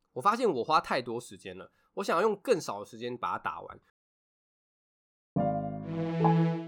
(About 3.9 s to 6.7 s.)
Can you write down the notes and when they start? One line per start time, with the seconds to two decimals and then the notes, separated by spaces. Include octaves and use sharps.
5.36 G#1 D5 F5
5.81 E3
6.20 A4 G#5